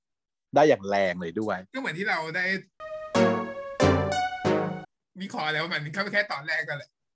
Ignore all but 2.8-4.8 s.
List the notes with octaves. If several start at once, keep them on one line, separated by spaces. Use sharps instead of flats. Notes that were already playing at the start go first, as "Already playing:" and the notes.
Already playing: D#5
A2 F#3 A#3 C#5
F#2 D3 G3 C4 D5
F#5
G#2 D#3 F#3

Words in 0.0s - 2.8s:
ได้อย่างแรงเลยด้วย ก็เหมือนที่เราได้